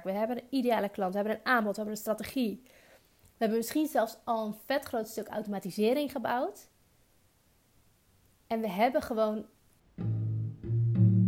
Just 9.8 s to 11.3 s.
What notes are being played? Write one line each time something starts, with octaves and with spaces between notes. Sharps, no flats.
A1 D#3
A#2 F4
A2 F#3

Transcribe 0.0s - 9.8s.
We hebben een ideale klant. We hebben een aanbod. We hebben een strategie. We hebben misschien zelfs al een vet groot stuk automatisering gebouwd. En we hebben gewoon